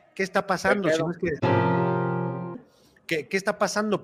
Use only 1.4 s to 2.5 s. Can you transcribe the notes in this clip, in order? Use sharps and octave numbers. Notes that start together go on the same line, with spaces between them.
C3 F3 C#4 G4 A#4